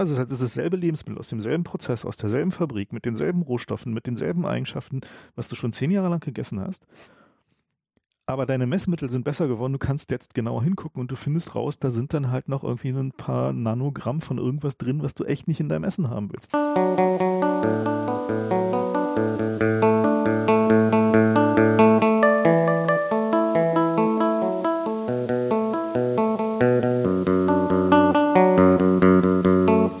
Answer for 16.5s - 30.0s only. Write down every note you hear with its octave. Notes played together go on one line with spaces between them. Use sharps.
D4
F#3
F#3
F#3
D4
A2
D4
B3
A2
F#3
B3
D4
A2
A2
A2
A3
D4
A2
A3
A2
A3
A2
D4
A2
A3
A3
D5
E3
D5
D5
A3
E4
E3
E4
A3
E4
F#3
E4
A3
B2
B2
A3
E4
B2
A3
A3
B2
B2
F#2
F#2
D4
F#2
D4
D4
F#3
F#2
F#2
F#2
F#2
F#2
A3